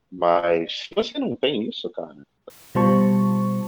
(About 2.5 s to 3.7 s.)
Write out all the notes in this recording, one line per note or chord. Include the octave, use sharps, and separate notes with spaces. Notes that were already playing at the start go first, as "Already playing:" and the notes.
B2 G3 F4 C5 A5 C#6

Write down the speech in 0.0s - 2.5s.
Mas se você não tem isso, cara,